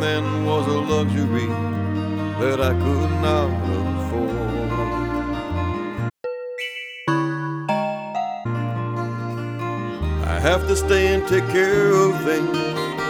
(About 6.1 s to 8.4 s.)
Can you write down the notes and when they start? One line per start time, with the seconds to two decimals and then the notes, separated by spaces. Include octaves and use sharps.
6.24 B4
6.58 B6 C#7 D7 E7 F#7
7.07 D3 E4 B5 C#6 F#6 G#6
7.68 G#3 D#5 G5 A#5 E7
8.15 F5 F#5